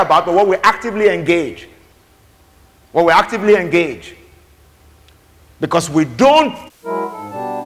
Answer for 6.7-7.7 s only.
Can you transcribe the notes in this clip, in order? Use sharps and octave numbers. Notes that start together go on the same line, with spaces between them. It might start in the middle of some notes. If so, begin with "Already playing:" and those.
F#3 G#3 E4 A#4
G#2 A4
B2 G3 D4 A5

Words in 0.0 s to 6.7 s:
about, but what we actively engage. What we actively engage because we don't